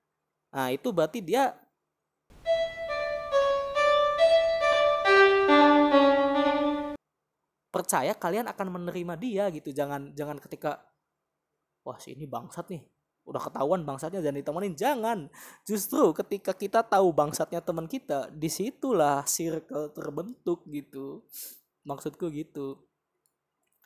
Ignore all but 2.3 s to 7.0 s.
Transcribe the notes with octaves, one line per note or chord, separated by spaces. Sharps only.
E5
D5
C#5
D5
E5
D5
G4
D4
C#4
D4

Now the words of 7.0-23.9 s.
percaya kalian akan menerima dia gitu. Jangan jangan ketika wah si ini bangsat nih udah ketahuan bangsatnya jangan ditemenin. Jangan. Justru ketika kita tahu bangsatnya teman kita di situlah circle terbentuk gitu. Maksudku gitu.